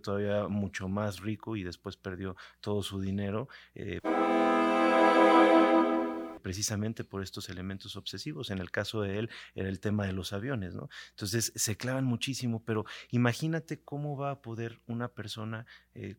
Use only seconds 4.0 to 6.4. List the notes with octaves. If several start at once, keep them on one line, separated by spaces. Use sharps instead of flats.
G#3 B3 C4 E4